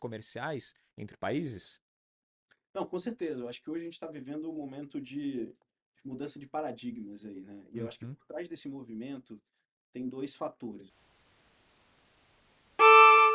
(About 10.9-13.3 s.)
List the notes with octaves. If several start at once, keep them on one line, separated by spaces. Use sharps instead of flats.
A4 D6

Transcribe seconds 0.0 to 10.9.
comerciais entre países? Não, com certeza. Eu acho que hoje a gente está vivendo um momento de, de, mudança de paradigmas aí, né? E eu acho que uhum. por trás desse movimento tem dois fatores.